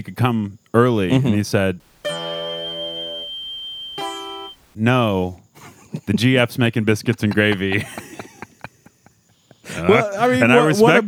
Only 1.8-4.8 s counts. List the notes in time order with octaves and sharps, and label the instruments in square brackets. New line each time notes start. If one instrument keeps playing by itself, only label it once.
[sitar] E2 D5 [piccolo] G7
[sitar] E4 G4